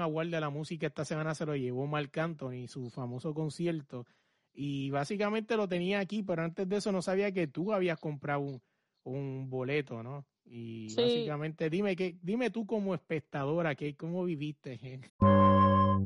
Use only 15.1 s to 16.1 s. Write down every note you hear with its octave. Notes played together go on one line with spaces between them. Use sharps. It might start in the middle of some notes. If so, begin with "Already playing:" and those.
G2 C#5 C6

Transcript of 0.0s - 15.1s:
award de la música esta semana se lo llevó Marc Anthony, su famoso concierto. Y básicamente lo tenía aquí, pero antes de eso no sabía que tú habías comprado un, un boleto, ¿no? Y básicamente, dime que, dime tú como espectadora, que, ¿cómo viviste